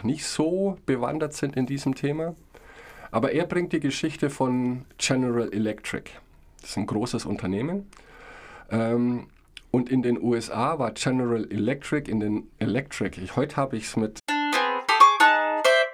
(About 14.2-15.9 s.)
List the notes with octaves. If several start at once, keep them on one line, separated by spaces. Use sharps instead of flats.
D4
B3 C4 G#4
G4 A4 C6 D#6
G#4 C#6 D6
D#4 G#4 A5 F#6
C5 D5 E5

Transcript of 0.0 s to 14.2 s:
nicht so bewandert sind in diesem Thema. Aber er bringt die Geschichte von General Electric. Das ist ein großes Unternehmen. Ähm, und in den USA war General Electric in den Electric, ich, heute habe ich es mit